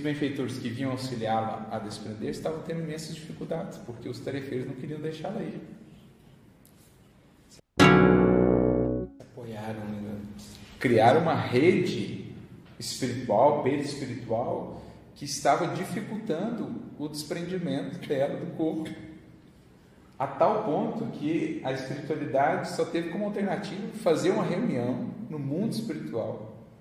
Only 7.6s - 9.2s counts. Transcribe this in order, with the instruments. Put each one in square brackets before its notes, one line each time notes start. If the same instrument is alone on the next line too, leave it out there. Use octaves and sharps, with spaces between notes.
[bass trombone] B1 [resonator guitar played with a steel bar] A#2 D3 F3 [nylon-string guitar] F#3 [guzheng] C#4 E4 C#5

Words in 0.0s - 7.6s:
benfeitores que vinham auxiliá-la a desprender estavam tendo imensas dificuldades, porque os tarefeiros não queriam deixá-la ir. Se